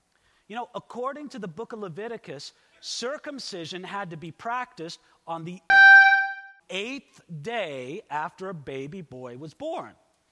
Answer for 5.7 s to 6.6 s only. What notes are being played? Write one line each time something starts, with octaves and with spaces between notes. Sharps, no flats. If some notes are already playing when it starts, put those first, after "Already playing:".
Already playing: G5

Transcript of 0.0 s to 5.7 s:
You know, according to the book of Leviticus, circumcision had to be practiced on the